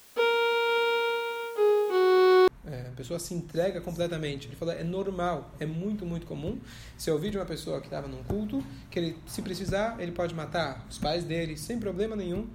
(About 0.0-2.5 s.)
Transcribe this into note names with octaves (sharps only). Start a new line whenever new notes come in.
A#4
G#4
F#4